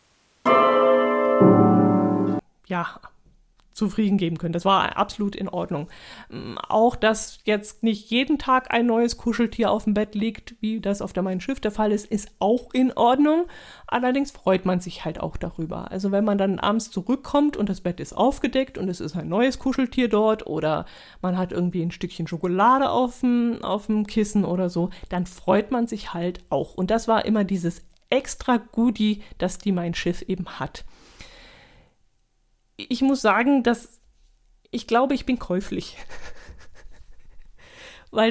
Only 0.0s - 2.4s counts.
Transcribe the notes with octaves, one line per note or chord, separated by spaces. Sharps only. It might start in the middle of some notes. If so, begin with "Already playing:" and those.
B3 D#4 G#4 C5 D5 E5 B5 C6
A2 F#3 G3 D4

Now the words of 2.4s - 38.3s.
ja zufrieden geben können. Das war absolut in Ordnung. Mm, auch, dass jetzt nicht jeden Tag ein neues Kuscheltier auf dem Bett liegt, wie das auf der Mein Schiff der Fall ist, ist auch in Ordnung. Allerdings freut man sich halt auch darüber. Also wenn man dann abends zurückkommt und das Bett ist aufgedeckt und es ist ein neues Kuscheltier dort oder man hat irgendwie ein Stückchen Schokolade auf dem, auf dem Kissen oder so, dann freut man sich halt auch. Und das war immer dieses extra Goodie, das die Mein Schiff eben hat ich muss sagen, dass ich glaube, ich bin käuflich. Weil